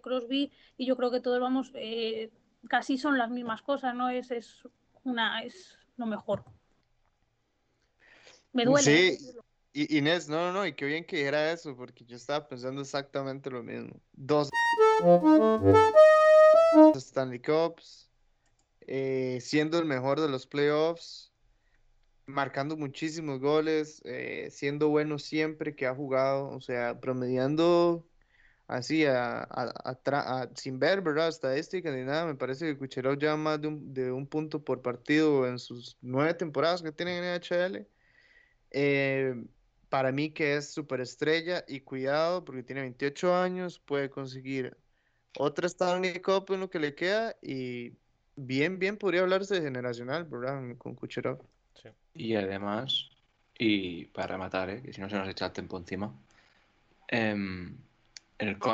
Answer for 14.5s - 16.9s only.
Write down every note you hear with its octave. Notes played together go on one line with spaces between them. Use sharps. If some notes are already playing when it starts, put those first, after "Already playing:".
A#5
A4
F3
D#4
A3
G2
A4
D#5
E5
D#4